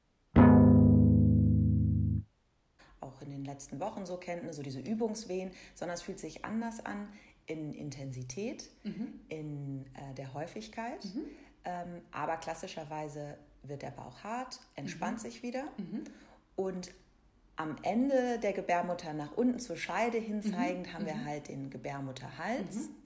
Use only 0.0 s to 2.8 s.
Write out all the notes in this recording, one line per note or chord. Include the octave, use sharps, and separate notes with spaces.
D#2 G#2 B3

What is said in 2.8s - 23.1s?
auch in den letzten Wochen so kennt, ne, so diese Übungswehen, sondern es fühlt sich anders an in Intensität, mhm. in äh, der Häufigkeit. Mhm. Ähm, aber klassischerweise wird der Bauch hart, entspannt mhm. sich wieder mhm. und am Ende der Gebärmutter nach unten zur Scheide hin mhm. zeigend haben wir mhm. halt den Gebärmutterhals, mhm.